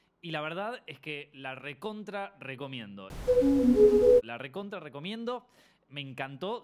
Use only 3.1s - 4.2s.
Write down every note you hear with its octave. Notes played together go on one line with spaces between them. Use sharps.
B4
C#4
B3
G#4
G#4
B4